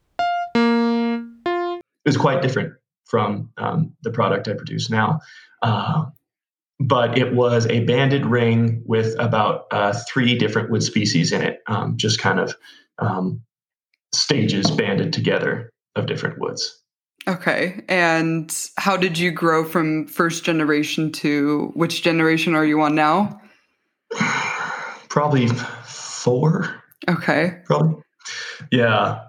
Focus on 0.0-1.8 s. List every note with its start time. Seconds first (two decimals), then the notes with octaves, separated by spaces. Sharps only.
0.19 F5
0.55 A#3
1.46 F4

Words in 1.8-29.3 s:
is quite different from um, the product I produce now. Uh, but it was a banded ring with about uh, three different wood species in it, um, just kind of um, stages banded together of different woods. Okay. And how did you grow from first generation to which generation are you on now? Probably four. Okay. Probably. Yeah.